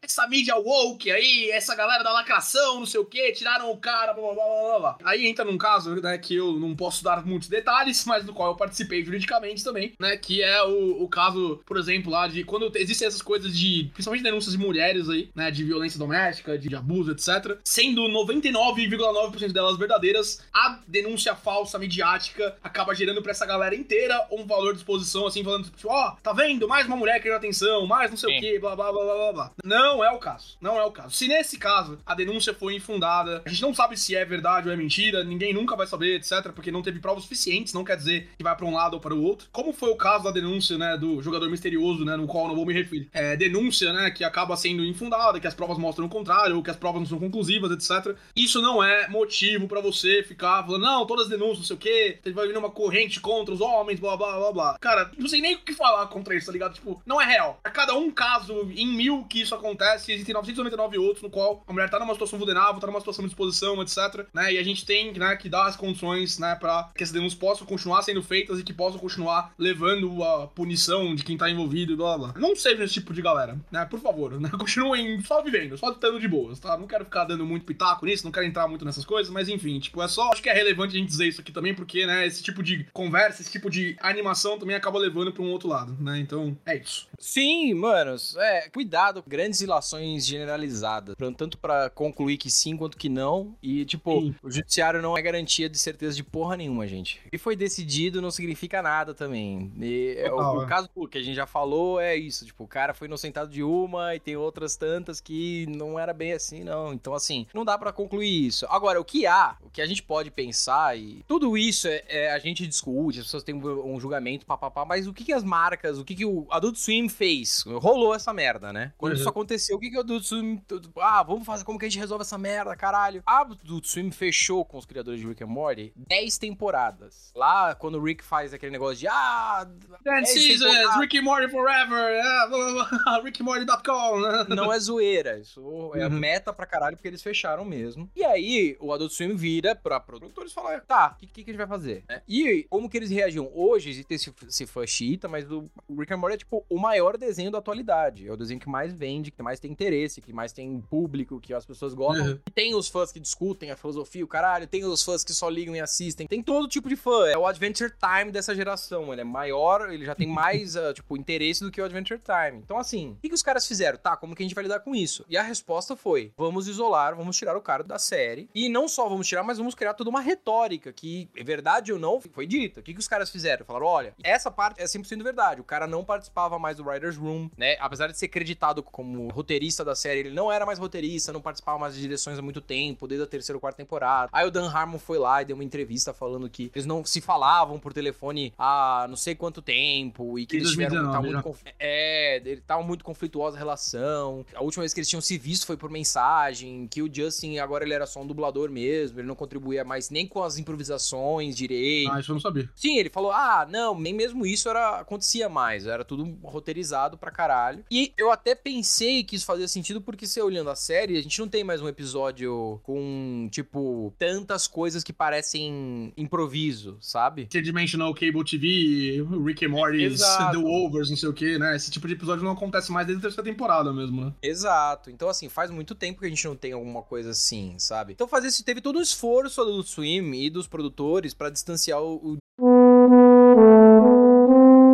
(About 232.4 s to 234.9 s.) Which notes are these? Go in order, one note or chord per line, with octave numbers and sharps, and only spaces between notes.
B3
B3
A3
B3
C4